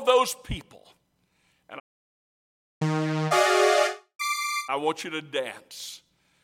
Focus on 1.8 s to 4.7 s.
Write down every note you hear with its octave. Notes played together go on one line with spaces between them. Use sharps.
D#3
F#4 G#4 D5 D#5 F5
D6 C7 D7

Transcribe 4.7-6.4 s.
I want you to dance.